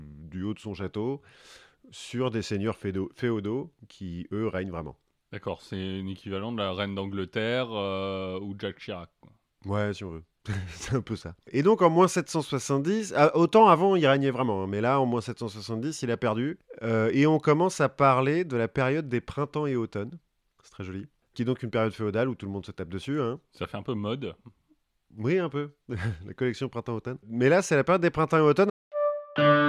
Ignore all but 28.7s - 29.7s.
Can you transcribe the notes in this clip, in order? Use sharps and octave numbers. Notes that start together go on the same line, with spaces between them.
D5
D3 D5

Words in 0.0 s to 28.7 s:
du haut de son château sur des seigneurs féodaux, qui, eux, règnent vraiment. D'accord, c'est un équivalent de la reine d'Angleterre euh, ou Jack Chirac. quoi. Ouais, si on veut. c'est un peu ça. Et donc en moins 770, ah, autant avant il régnait vraiment, hein, mais là en moins 770 il a perdu. Euh, et on commence à parler de la période des printemps et automnes. C'est très joli. Qui est donc une période féodale où tout le monde se tape dessus. Hein. Ça fait un peu mode. Oui, un peu. la collection printemps-automne. Mais là, c'est la période des printemps et automnes.